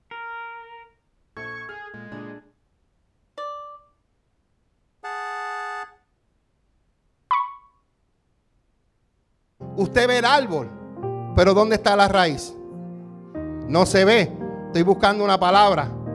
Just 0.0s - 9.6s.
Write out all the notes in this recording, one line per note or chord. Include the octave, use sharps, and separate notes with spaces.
A#4
A#1 A4 C#6 G#6
G#4 F6
A#2 G#3
A#2 D4 E4 G#4
D5
G#4 F#5 A5
B5 C#6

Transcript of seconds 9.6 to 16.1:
usted ve el árbol, pero ¿dónde está la raíz? No se ve. estoy buscando una palabra,